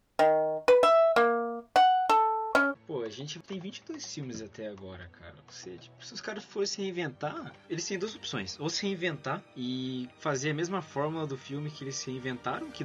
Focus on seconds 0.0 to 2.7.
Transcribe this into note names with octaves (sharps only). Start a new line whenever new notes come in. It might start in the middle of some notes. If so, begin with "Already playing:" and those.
D#3
B4
E5
A#3
F#5
A4
C#4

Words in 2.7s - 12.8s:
Pô, a gente tem 22 filmes até agora, cara. Você, tipo, se os caras forem se reinventar, eles têm duas opções. Ou se reinventar e fazer a mesma fórmula do filme que eles se reinventaram, que